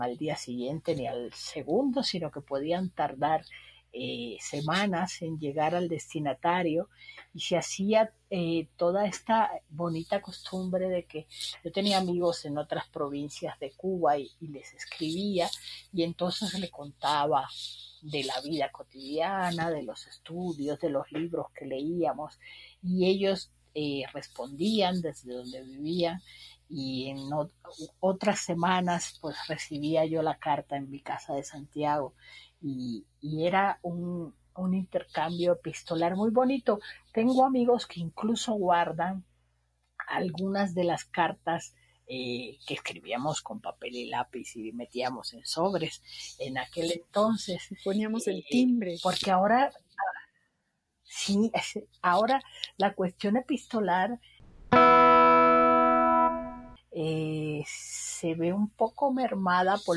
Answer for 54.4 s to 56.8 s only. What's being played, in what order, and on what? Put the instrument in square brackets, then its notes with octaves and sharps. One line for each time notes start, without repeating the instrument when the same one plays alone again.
[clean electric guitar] B3 E4